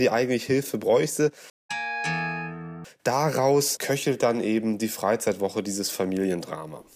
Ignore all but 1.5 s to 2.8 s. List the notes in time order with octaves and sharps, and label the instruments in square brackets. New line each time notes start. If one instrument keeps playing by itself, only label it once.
[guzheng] A#3 [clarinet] G#5
[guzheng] E2 A4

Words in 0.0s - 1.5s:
die eigentlich Hilfe bräuchte.